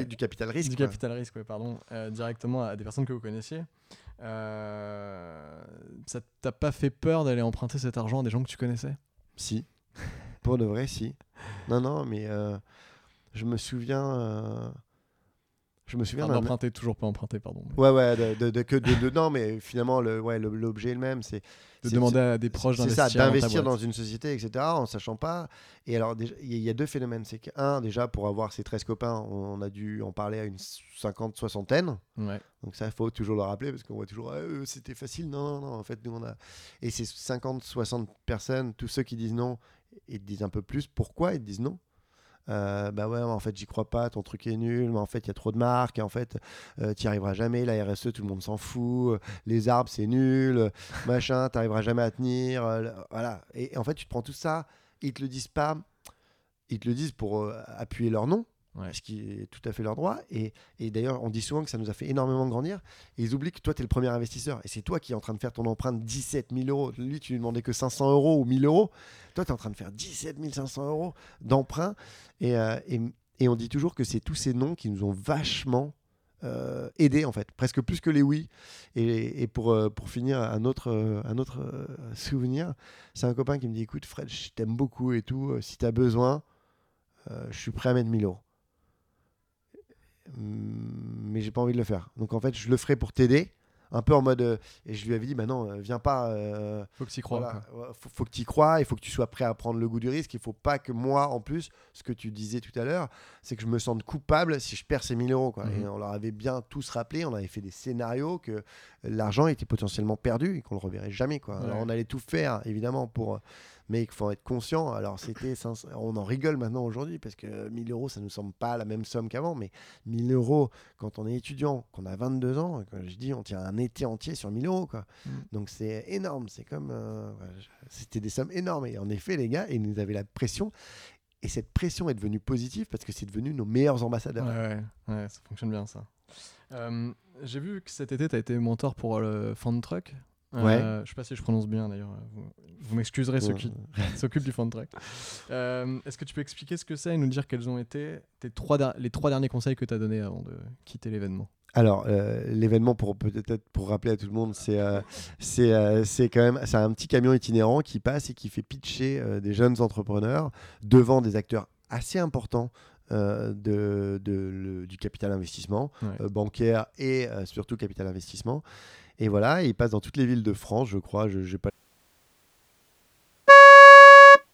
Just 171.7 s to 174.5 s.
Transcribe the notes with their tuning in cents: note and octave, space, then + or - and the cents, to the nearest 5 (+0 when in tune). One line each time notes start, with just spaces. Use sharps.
C#5 +15